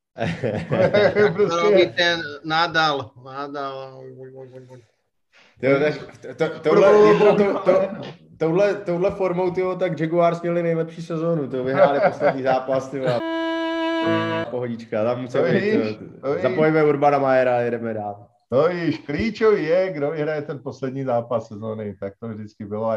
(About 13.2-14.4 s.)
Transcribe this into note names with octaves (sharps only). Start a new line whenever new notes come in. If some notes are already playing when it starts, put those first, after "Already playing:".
Already playing: E4
A2 E3